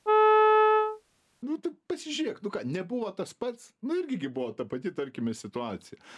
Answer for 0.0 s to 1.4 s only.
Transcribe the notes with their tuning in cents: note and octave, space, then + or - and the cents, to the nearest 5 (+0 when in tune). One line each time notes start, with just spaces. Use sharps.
A4 -35